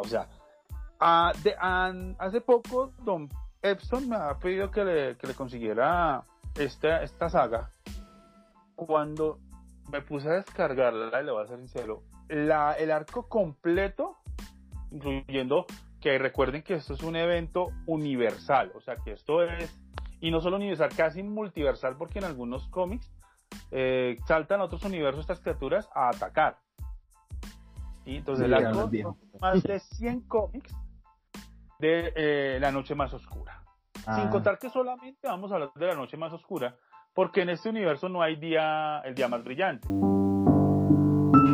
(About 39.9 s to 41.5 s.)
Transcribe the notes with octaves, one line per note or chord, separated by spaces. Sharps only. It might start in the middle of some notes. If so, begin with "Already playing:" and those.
Already playing: G2
G3
G1
D3
C#3 E6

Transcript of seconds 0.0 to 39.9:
O sea, de- an- hace poco Don Epson me ha pedido que le, que le consiguiera esta, esta saga. Cuando me puse a descargarla, y le voy a ser sincero, la, el arco completo, incluyendo que recuerden que esto es un evento universal, o sea que esto es, y no solo universal, casi multiversal, porque en algunos cómics eh, saltan a otros universos estas criaturas a atacar. Y entonces Sí, el arco son más de 100 cómics de eh, La Noche Más Oscura. Sin Ah, contar que solamente vamos a hablar de La Noche Más Oscura, porque en este universo no hay día, el día más brillante.